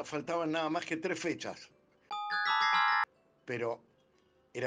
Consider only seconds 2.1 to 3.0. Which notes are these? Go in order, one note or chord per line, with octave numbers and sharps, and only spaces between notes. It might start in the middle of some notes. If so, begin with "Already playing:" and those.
G#5 D#6
D#6 F#6 G#6 A6
A5 B5 D6 E6 B6
D6 E6 G#6 A#6 C7
G#5 A#5 C6 E6 F6 G#6
A6 A#6